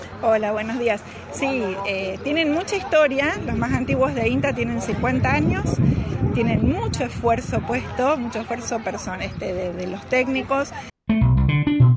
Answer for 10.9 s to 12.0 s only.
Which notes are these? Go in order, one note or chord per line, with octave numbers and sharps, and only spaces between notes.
A3
B1
C2
D3
D4
B2